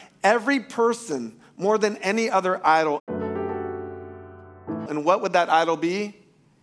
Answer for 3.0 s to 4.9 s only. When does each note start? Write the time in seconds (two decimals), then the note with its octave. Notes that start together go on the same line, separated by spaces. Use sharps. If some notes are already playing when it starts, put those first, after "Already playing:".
3.08 F#2 D3 F#3 A3 B4
3.21 A4
3.35 G4
3.49 F#4 A4
4.67 A2 E3 A3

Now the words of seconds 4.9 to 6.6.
And what would that idol be?